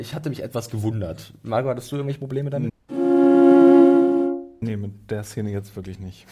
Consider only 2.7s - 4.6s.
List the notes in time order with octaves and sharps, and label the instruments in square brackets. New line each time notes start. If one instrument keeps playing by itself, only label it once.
[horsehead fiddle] C#4 F4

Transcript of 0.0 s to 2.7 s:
ich hatte mich etwas gewundert. Marco, hattest du irgendwelche Probleme damit?